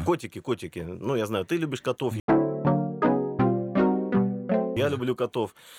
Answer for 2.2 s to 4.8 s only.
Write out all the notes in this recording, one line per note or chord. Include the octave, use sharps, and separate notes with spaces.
D3 F#3 A3 C4 E4
D3 F#3 A#3
C#3 F#3 B3 D#4 G#4
B2 G3 C4 F4
G3 C4 D#4 F#4 A#4
B2 G3 B3
F#3 A3 C4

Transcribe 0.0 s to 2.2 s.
Котики, котики. Ну, я знаю, ты любишь котов, да.